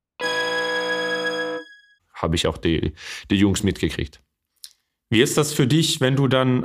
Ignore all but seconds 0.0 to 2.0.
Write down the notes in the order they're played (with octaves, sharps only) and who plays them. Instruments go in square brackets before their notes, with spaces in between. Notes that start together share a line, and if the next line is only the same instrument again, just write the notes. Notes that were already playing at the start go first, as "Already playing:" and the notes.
[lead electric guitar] D#4 B4 [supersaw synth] G#6